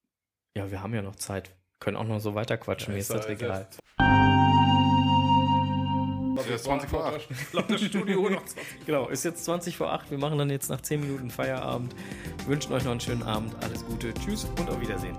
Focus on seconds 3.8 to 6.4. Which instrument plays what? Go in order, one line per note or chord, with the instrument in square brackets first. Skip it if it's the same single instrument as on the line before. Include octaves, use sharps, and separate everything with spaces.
[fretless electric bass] G1 [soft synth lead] C4 [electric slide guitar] G5 [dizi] A#5